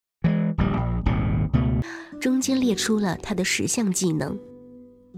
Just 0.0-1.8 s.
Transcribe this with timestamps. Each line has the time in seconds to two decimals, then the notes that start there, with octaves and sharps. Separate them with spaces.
0.24 E3 F#3 G#3
0.58 D1 A#1 G3
0.77 A#1
1.06 D#1 G#1 D#2 C3
1.53 C#2 B2 A3